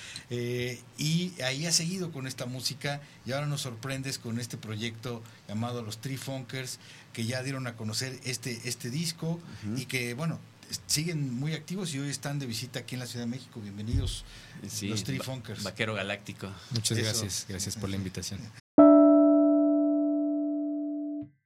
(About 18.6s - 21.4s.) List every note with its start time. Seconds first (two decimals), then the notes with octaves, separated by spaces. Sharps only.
18.78 D4 E5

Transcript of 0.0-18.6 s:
eh, y ahí ha seguido con esta música y ahora nos sorprendes con este proyecto llamado Los Trifunkers, que ya dieron a conocer este, este disco y que, bueno, siguen muy activos y hoy están de visita aquí en la Ciudad de México. Bienvenidos, Sí, los Trifunkers. Vaquero Galáctico. Muchas Eso. gracias, gracias por la invitación.